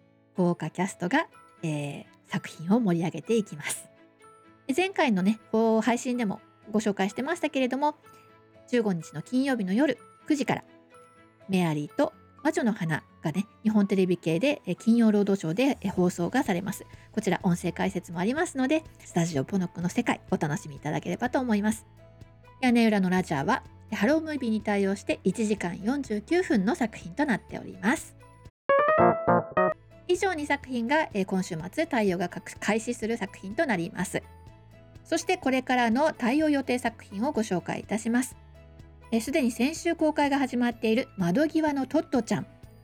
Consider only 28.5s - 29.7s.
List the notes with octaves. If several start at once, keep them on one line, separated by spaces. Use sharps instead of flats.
C#5
D5
D#5
A#2 F3 A#3 E5
A#2 F3 A#3
F#3 D#5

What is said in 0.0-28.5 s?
豪華キャストが、えー、作品を盛り上げていきます。前回のね、配信でもご紹介してましたけれども、15日の金曜日の夜9時から、メアリーと魔女の花がね、日本テレビ系で金曜ロードショーで放送がされます。こちら音声解説もありますので、スタジオポノックの世界お楽しみいただければと思います。屋根裏のラジャーは、ハロームービーに対応して1時間49分の作品となっております。